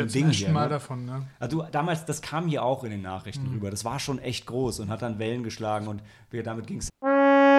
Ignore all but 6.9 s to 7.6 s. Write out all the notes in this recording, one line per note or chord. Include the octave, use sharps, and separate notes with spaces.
C#4